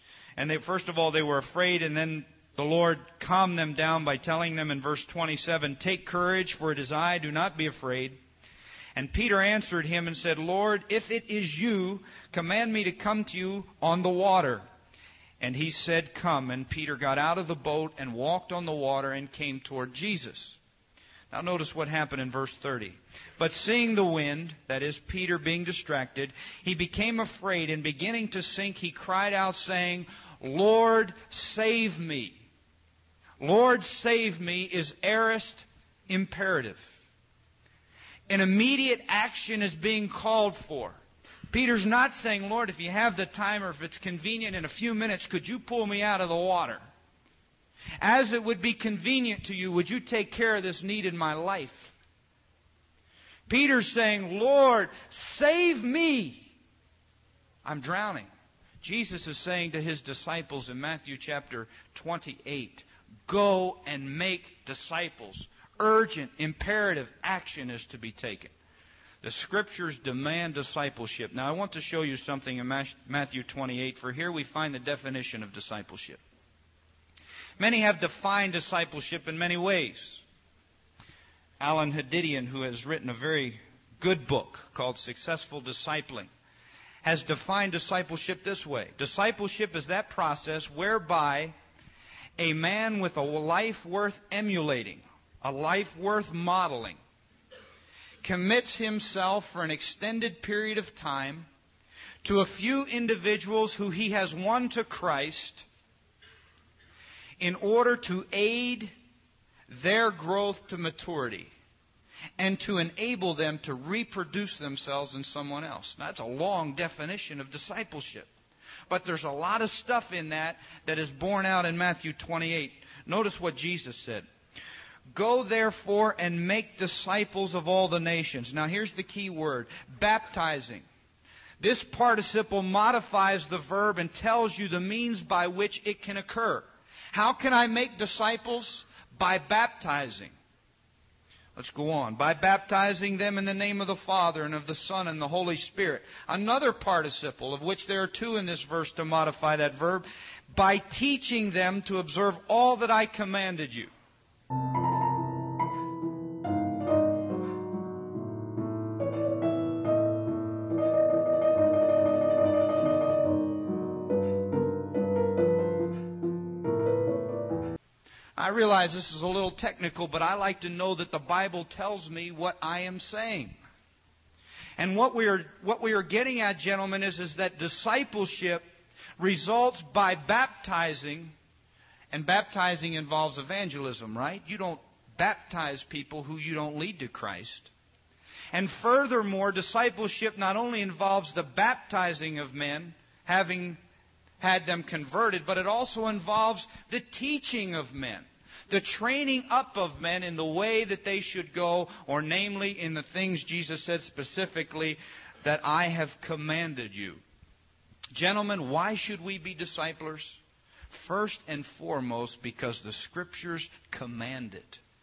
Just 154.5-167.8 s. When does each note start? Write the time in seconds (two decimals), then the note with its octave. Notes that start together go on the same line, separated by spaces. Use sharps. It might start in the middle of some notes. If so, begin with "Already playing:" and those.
Already playing: F2 C3 A5
154.74 F2 B5
154.84 A#5
154.92 A5
155.01 A#5
155.17 E3
155.59 E3 B5
156.02 E3
156.44 G#2 F5
156.80 D5
156.87 G#2 D#5
157.30 F#3 C5
157.72 F#3
158.15 A2
158.57 A2
158.99 E3 C#5
159.12 D5
159.25 C#5
159.42 E3 E5
159.85 A2 D#5
160.27 A2
160.70 E3 D5
160.78 D#5
160.85 D5
160.94 D#5
161.01 D5
161.10 E3 D#5
161.18 D5
161.26 D#5
161.33 D5
161.41 D#5
161.50 D5
161.55 G#2 D#5
161.65 D5
161.73 D#5
161.81 D5
161.89 D#5
161.97 G#2 D5
162.06 D#5
162.14 D5
162.21 D#5
162.30 D5
162.38 G#2 D#5
162.45 D5
162.54 D#5
162.61 D5
162.69 D#5
162.77 D5
162.83 D#3 D#5
162.93 D5
163.01 D#5
163.09 D5
163.24 G#2 C#5
163.67 F#3
164.10 G2 B4
164.52 D3 A#4
164.94 G2 B4
165.16 A#4
165.37 F3 B4
165.59 C5
165.79 F3
166.23 F3
166.64 A2 A#4
166.79 A#4
166.86 B4
167.07 A2 C#5
167.29 D5
167.50 E2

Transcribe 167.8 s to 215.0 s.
I realize this is a little technical, but I like to know that the Bible tells me what I am saying. And what we are, what we are getting at, gentlemen, is, is that discipleship results by baptizing and baptizing involves evangelism, right? You don't baptize people who you don't lead to Christ. And furthermore, discipleship not only involves the baptizing of men, having had them converted, but it also involves the teaching of men. The training up of men in the way that they should go, or namely in the things Jesus said specifically that I have commanded you. Gentlemen, why should we be disciplers? First and foremost, because the Scriptures command it.